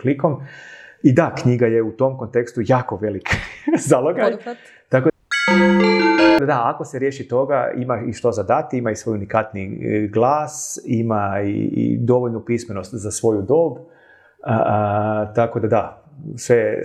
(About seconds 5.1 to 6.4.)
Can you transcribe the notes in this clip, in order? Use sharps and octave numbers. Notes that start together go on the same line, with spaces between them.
F6 G#6 B6 C#7 F#7
G3 F4
A4 A5
E4 F6
E4 C5 D#5 A#5